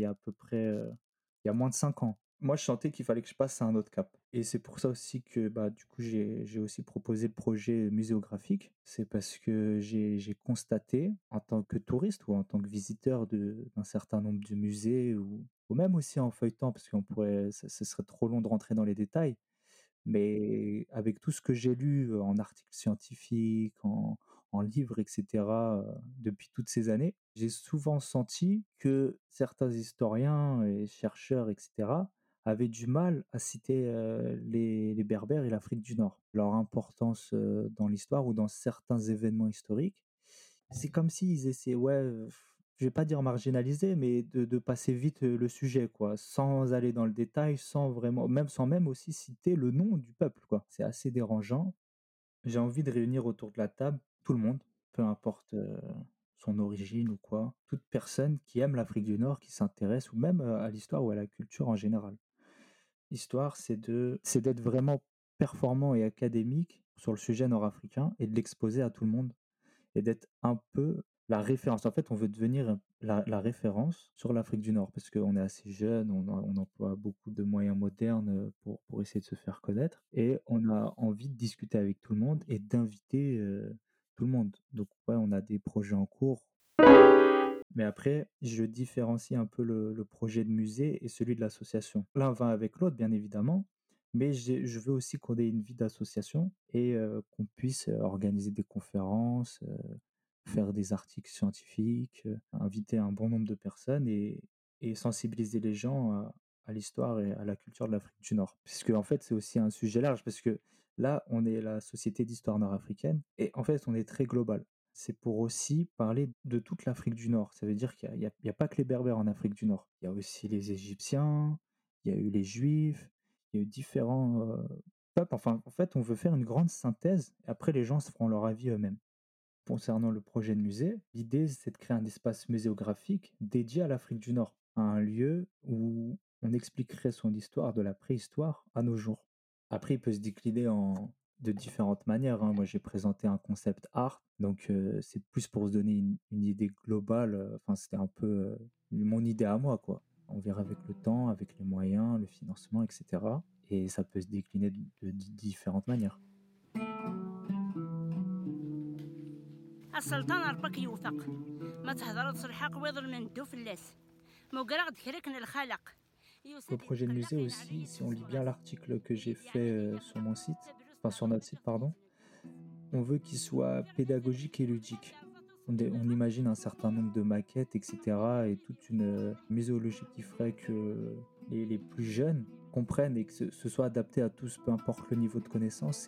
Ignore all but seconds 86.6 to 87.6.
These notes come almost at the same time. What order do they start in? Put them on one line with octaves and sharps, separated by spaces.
D#4 B4 C#4 G#4 G4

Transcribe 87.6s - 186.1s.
Mais après, je différencie un peu le, le projet de musée et celui de l'association. L'un va avec l'autre, bien évidemment, mais je veux aussi qu'on ait une vie d'association et qu'on puisse organiser des conférences, faire des articles scientifiques, inviter un bon nombre de personnes et, sensibiliser les gens à, l'histoire et à la culture de l'Afrique du Nord. Puisque en fait, c'est aussi un sujet large, parce que là, on est la Société d'histoire nord-africaine et en fait, on est très global. C'est pour aussi parler de toute l'Afrique du Nord. Ça veut dire qu'il n'y a pas que les Berbères en Afrique du Nord. Il y a aussi les Égyptiens, il y a eu les Juifs, il y a eu différents euh, peuples. Enfin, en fait, on veut faire une grande synthèse et après, les gens se feront leur avis eux-mêmes. Concernant le projet de musée, l'idée, c'est de créer un espace muséographique dédié à l'Afrique du Nord, un lieu où on expliquerait son histoire de la préhistoire à nos jours. Après, il peut se décliner en de différentes manières. hein. Moi, j'ai présenté un concept art, donc euh, c'est plus pour se donner une, idée globale. euh, Enfin, c'était un peu mon idée à moi, quoi. On verra avec le temps, avec les moyens, le financement, etc. Et ça peut se décliner de, de- de différentes manières. السلطان ربك يوفق ما تهضر تصرحق ويضل من دو فلاس مو قرا ذكرك الخالق Le projet de musée aussi, si on lit bien l'article que j'ai fait euh, sur mon site, enfin sur notre site, pardon, on veut qu'il soit pédagogique et ludique. On, imagine un certain nombre de maquettes, etc. et toute une euh, muséologie qui ferait que les, plus jeunes comprennent et que ce, soit adapté à tous, peu importe le niveau de connaissance